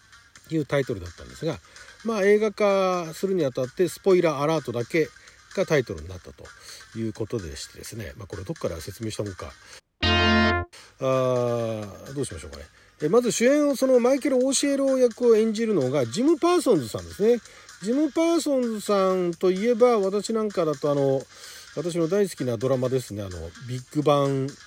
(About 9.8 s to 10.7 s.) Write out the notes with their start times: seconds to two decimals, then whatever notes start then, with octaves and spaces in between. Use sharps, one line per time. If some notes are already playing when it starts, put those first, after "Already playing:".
10.03 F2 A3 D#4 F4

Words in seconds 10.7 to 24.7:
あどうしましょうかね。えまず主演をそのマイケル・オーシエロ役を演じるのがジム・パーソンズさんですね。ジム・パーソンズさんといえば私なんかだとあの私の大好きなドラマですね。あのビッグバン